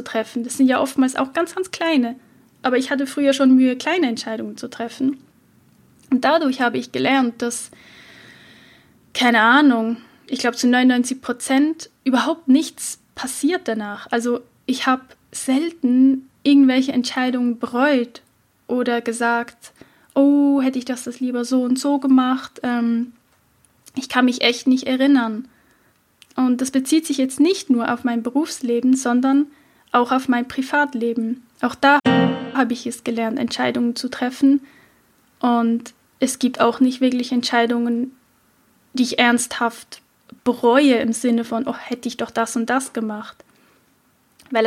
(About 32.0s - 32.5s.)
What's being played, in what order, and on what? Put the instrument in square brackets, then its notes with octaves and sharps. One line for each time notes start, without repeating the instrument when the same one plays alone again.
[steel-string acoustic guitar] C3 F3 A3 D4 [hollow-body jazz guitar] A#3 C4